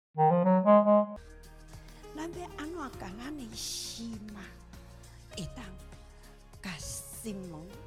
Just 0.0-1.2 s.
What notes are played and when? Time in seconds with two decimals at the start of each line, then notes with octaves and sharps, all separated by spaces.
0.17 D#3
0.30 F3
0.44 F#3
0.64 G#3
0.85 G#3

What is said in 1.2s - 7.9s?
咱要安怎把咱的心嘛，会当把心门